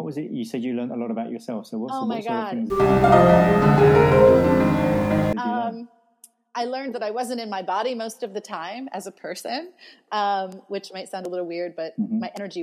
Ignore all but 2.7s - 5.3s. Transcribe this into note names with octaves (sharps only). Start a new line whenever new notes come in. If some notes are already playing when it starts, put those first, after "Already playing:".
Already playing: G3 D6
C2
C2
F5
F3 D#5
C2
G#3
D3
F1 G#4
F1 A#4
G#3 C5
F2
D4
D#3
G#1
G#1
D#3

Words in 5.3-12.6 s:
did you learn? I learned that I wasn't in my body most of the time as a person, um, which might sound a little weird, but Mm-hmm. my energy